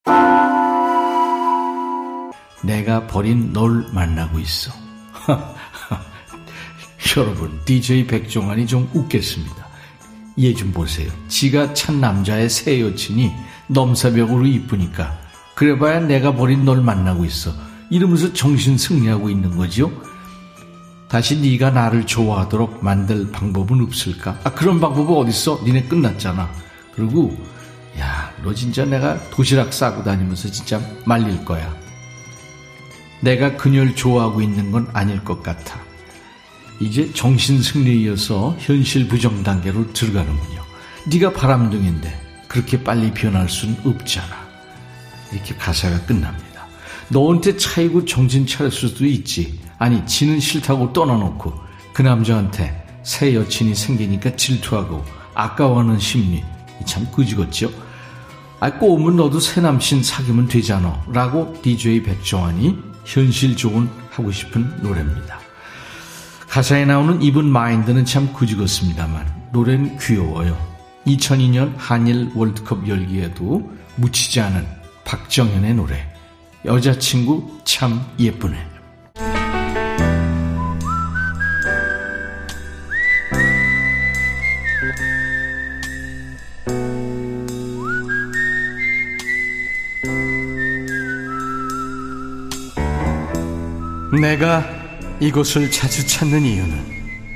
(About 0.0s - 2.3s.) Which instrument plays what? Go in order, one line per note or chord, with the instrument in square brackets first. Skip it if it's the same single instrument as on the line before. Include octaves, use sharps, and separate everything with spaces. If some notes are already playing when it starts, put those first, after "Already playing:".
[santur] C4 D4 F4 [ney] B5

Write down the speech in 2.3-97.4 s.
내가 버린 널 만나고 있어. 여러분, DJ 백종환이 좀 웃겠습니다. 얘 좀 보세요. 지가 찬 남자의 새 여친이 넘사벽으로 이쁘니까 그래봐야 내가 버린 널 만나고 있어. 이러면서 정신 승리하고 있는 거죠. 다시 네가 나를 좋아하도록 만들 방법은 없을까? 아 그런 방법은 어딨어? 니네 끝났잖아. 그리고 야 너 진짜 내가 도시락 싸고 다니면서 진짜 말릴 거야. 내가 그녀를 좋아하고 있는 건 아닐 것 같아. 이제 정신 승리이어서 현실 부정 단계로 들어가는군요. 네가 바람둥인데 그렇게 빨리 변할 수는 없잖아. 이렇게 가사가 끝납니다. 너한테 차이고 정신 차렸을 수도 있지. 아니 지는 싫다고 떠나놓고 그 남자한테 새 여친이 생기니까 질투하고 아까워하는 심리 참 그지같죠. 아 꼬우면 너도 새 남친 사귀면 되잖아 라고 DJ 백종환이 현실 좋은 하고 싶은 노래입니다. 가사에 나오는 이분 마인드는 참 그지같습니다만 노래는 귀여워요. 2002년 한일 월드컵 열기에도 묻히지 않은 박정현의 노래 여자친구 참 예쁘네. 내가 이곳을 자주 찾는 이유는